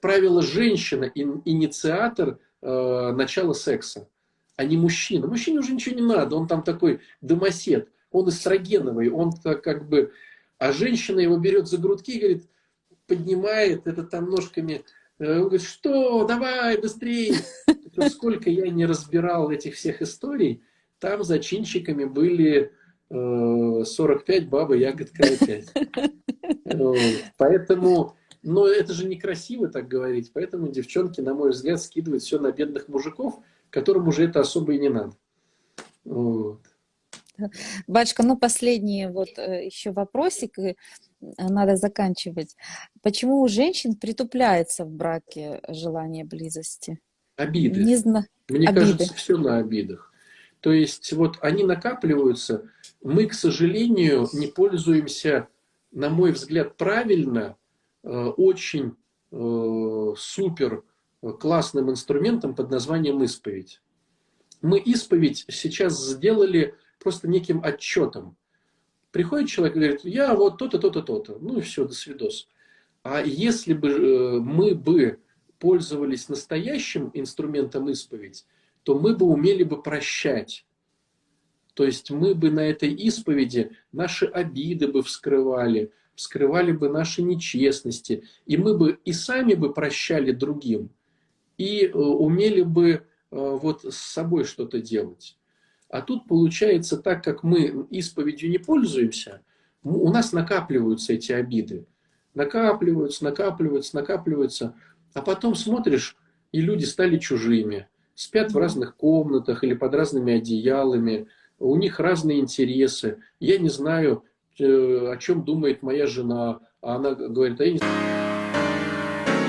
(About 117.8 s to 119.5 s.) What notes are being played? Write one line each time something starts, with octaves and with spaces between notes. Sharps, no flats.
G#2 F3 G#3 C#4 D#4 D#5
F#2 D#3 G#3 D4 D5
D#3 F#3 A3 C4 C#4 C#5